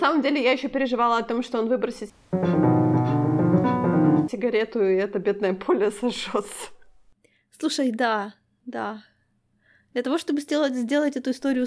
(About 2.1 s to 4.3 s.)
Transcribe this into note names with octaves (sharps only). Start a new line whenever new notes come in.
F#3
F3
D#3
B2
B2
D3
D#3
F3
F#3
B3
F3
D#3
D3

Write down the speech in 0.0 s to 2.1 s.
самом деле я еще переживала о том, что он выбросит